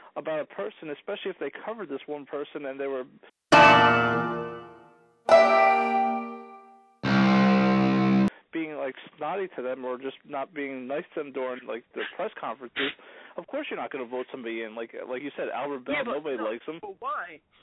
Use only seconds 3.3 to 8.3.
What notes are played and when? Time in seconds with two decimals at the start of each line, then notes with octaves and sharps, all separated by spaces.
3.52 E2 A#2 D5 A5
5.29 A#3 D4 G4 E5 G5
7.05 C2